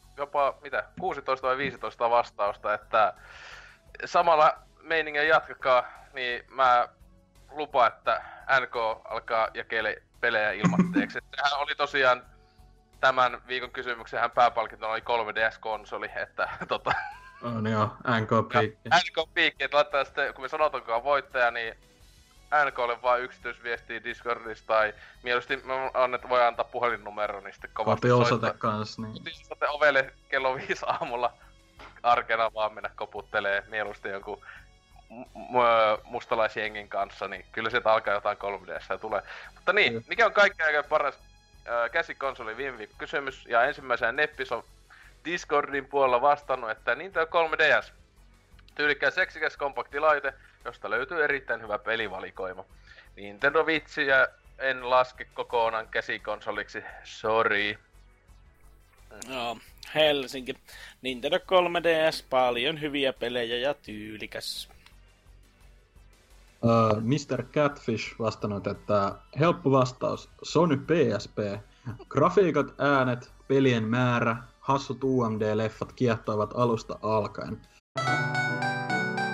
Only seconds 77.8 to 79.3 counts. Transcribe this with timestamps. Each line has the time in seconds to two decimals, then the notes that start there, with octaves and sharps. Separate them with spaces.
77.95 C3 E5
78.07 B2 D3 F#5
78.35 F#5
78.48 G3 B3
78.62 G5
78.89 F#3 A3 F#5
79.17 G5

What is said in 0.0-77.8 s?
jopa, mitä, 16 vai 15 vastausta, että samalla meiningin jatkakaa, niin mä lupaan, että NK alkaa jakele pelejä ilmatteeksi. Sehän oli tosiaan tämän viikon kysymyksen pääpalkinto oli 3DS-konsoli, että tota... On joo, NK Piikki. NK Piikki, että laittaa sitten, kun me sanotaankaan voittaja, niin NKlle vaan yksityisviestiä Discordista tai mieluusti me annet, voi antaa puhelinnumero, niin sitten kovasti osoite kans, niin. Kotiosoite ovelle kello 5 aamulla arkena vaan mennä koputtelee mieluusti jonkun mustalaisjengin kanssa, niin kyllä sieltä alkaa jotain 3DS ja tulee. Mutta niin, mikä on kaikkein aika paras äh, käsikonsoli viime viikon kysymys, ja ensimmäisenä Neppis on Discordin puolella vastannut, että Nintendo 3DS. Tyylikkään seksikäs kompaktilaite, josta löytyy erittäin hyvä pelivalikoima. Nintendo Vitsiä en laske kokonaan käsikonsoliksi, sorry. No, Helsinki. Nintendo 3DS, paljon hyviä pelejä ja tyylikäs. Uh, Mr. Catfish vastannut, että helppo vastaus. Sony PSP. Grafiikat, äänet, pelien määrä, hassut UMD-leffat kiehtoivat alusta alkaen.